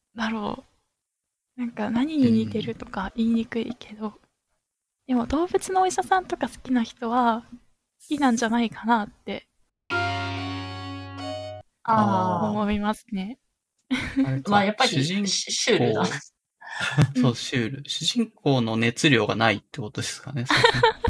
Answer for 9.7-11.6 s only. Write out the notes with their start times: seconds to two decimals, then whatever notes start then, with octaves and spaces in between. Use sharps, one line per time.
9.91 G2 C#4 F4 F5 A#5 F6
10.37 F#5
11.18 D#5 F#5